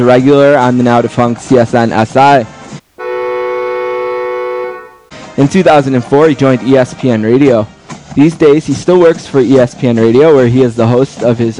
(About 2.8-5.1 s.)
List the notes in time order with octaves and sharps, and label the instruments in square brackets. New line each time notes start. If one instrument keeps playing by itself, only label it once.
[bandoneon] F#4 A4 B4